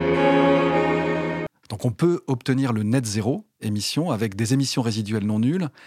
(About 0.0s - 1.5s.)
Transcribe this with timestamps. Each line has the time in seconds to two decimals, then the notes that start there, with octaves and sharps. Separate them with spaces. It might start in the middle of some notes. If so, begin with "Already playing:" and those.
Already playing: E2 C#3 F3
0.14 C#4
0.74 D#4